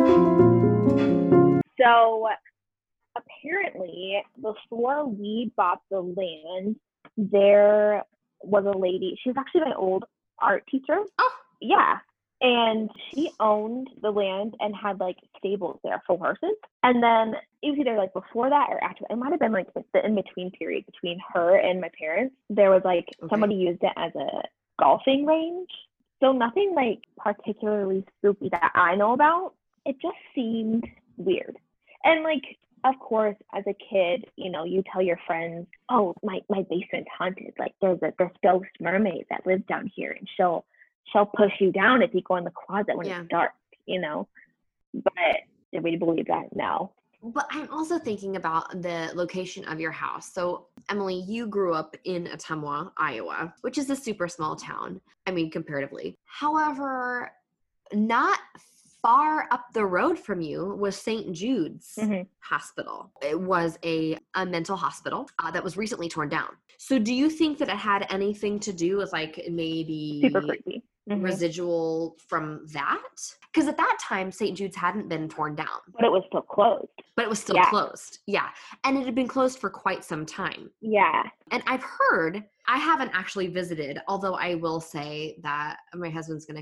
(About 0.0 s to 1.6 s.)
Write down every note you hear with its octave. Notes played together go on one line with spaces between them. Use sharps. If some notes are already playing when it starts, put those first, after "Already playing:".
Already playing: C4 E4
F4
F3
E4
A#2 F4
G#3
C#4
F3
C#3 F4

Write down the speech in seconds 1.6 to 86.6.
So apparently, before we bought the land, there was a lady. She was actually my old art teacher. Oh. Yeah. And she owned the land and had like stables there for horses. And then it was either like before that or after. It might have been like the in between period between her and my parents. There was like Okay. somebody used it as a golfing range. So nothing like particularly spooky that I know about. It just seemed weird. And like, of course, as a kid, you know, you tell your friends, "Oh, my my basement's haunted. Like, there's a this ghost mermaid that lives down here, and she'll she'll push you down if you go in the closet when Yeah. it's dark." You know. But did we believe that? No. But I'm also thinking about the location of your house. So, Emily, you grew up in Ottumwa, Iowa, which is a super small town. I mean, comparatively. However, not far up the road from you was St. Jude's Mhm. Hospital. It was a, a mental hospital uh, that was recently torn down. So, do you think that it had anything to do with like maybe Super creepy. Mhm. residual from that? Because at that time, St. Jude's hadn't been torn down But it was still closed. but it was still Yeah. closed. Yeah. And it had been closed for quite some time. Yeah. And I've heard, I haven't actually visited, although I will say that my husband's going